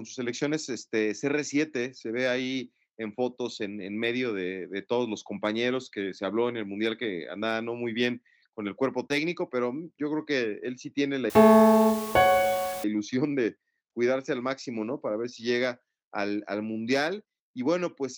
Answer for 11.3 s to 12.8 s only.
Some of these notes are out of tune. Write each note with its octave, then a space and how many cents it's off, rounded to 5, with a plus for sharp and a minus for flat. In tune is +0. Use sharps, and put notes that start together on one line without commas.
A3 +0 G#4 +35
C#5 +0 F#5 +0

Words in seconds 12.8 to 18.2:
ilusión de, cuidarse al máximo, ¿no? Para ver si llega al, Mundial. Y bueno, pues